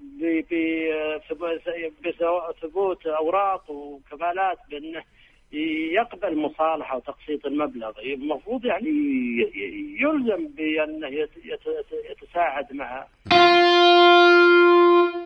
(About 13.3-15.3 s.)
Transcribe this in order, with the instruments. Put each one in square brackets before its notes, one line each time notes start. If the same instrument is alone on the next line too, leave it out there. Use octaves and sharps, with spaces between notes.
[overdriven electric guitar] F4